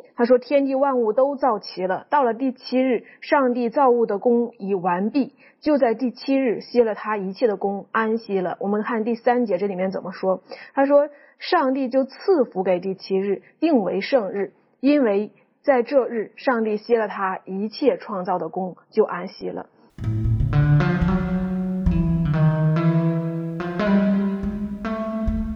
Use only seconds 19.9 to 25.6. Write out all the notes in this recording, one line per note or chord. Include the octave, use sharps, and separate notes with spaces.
G#2
A2
A2
C#3
D3
F3
F3
F#3
F3
E3
D3
D#3
E3
F3
G#3
G3
G#3
A3
A3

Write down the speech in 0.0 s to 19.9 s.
他说：“天地万物都造齐了，到了第七日，上帝造物的功已完毕，就在第七日歇了他一切的功，安息了。”我们看第三节这里面怎么说？他说：“上帝就赐福给第七日，定为圣日，因为在这日，上帝歇了他一切创造的功，就安息了。”